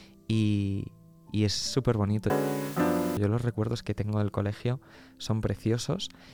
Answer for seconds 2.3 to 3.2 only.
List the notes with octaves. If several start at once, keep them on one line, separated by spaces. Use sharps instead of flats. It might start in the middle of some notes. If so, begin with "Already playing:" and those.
Already playing: D3 G#3 C#4 F#4 B4
F#2 F3 B3 D4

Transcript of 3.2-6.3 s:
Yo los recuerdos que tengo del colegio son preciosos